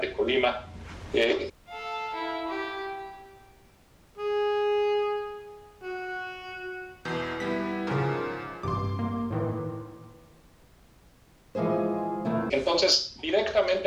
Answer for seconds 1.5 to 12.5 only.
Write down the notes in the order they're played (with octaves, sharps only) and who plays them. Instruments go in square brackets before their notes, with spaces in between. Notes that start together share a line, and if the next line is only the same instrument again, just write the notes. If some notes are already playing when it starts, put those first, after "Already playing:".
[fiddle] A4 F5
E4
G4
[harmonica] G#4
F#4
[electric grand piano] E2 B2 E3 [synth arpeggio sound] G6 C7
[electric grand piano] G3 B3 E4 [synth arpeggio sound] B6
[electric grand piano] G#2 F3 [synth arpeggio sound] C#3 C#4 A#4
[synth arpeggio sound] A1 G2 C3 [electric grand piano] C6 D6
[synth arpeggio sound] A#3
A2 D#3 E3
[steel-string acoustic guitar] E3 F3 G#3 G#4 C5
E2 D#3 A3 E4